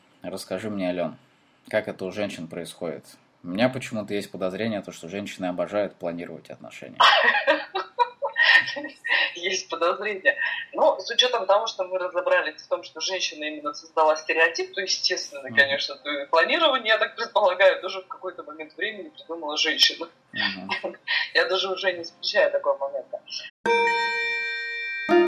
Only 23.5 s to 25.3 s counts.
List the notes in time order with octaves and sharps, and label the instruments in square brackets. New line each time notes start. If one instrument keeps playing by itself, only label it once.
[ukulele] A#4 [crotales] G6 D7
[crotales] A#6
[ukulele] D#4 F4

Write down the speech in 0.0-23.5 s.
Расскажи мне, Ален, как это у женщин происходит? У меня почему-то есть подозрение, то, что женщины обожают планировать отношения. Есть подозрение. Но с учетом того, что мы разобрались в том, что женщина именно создала стереотип, то, естественно, конечно, планирование, я так предполагаю, тоже в какой-то момент времени придумала женщина. Я даже уже не исключаю такого момента.